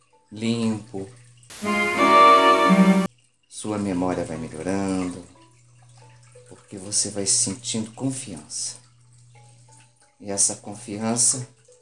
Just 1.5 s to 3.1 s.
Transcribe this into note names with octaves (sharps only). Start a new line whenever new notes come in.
G#3 F4
C#4 E4 F#4 A#4 D5
F#3 G3